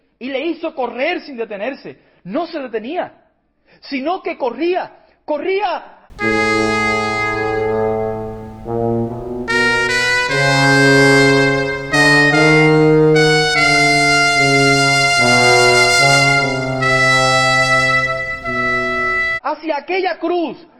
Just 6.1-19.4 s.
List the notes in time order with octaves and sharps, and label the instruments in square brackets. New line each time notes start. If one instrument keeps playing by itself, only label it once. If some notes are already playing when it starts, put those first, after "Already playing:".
[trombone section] A2 [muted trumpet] G#4
[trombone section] A#2
B2
[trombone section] B2 [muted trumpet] A#4
[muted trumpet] B4
[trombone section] C#3 [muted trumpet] C5
[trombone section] D3 [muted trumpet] D#5
[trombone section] D#3 [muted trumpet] F5
[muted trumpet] F#5
[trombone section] D3 [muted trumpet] F5
[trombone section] C#3
B2
C#3
C3
[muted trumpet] E5
[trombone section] B2 [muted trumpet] E5